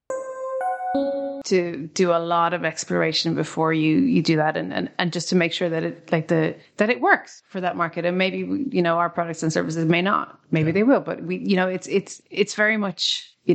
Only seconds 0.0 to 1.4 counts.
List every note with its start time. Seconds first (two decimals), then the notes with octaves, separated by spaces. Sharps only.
0.10 C5
0.61 F#5
0.95 C#4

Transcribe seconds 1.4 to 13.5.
to do a lot of exploration before you you do that, and and, and just to make sure that it like the that it works for that market, and maybe you know our products and services may not, maybe they will, but we you know it's it's it's very much you